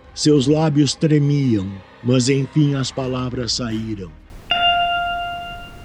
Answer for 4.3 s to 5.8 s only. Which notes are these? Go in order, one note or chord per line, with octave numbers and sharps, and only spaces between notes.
F5